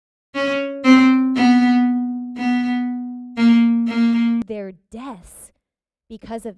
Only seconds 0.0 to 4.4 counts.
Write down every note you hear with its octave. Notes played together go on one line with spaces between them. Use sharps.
C#4
C4
B3
B3
A#3
A#3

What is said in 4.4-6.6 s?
their deaths because of